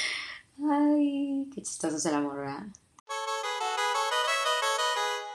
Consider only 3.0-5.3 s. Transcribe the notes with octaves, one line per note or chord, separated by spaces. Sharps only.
A4 C#5
A4 C#5
G#4 B4
F#4 A4
G#4 B4
A4 C#5
B4 D#5
D#5
C#5 E5
B4 D#5
A4 C#5
B4 D#5
G#4 B4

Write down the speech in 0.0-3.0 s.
Ay, qué chistoso es el amor.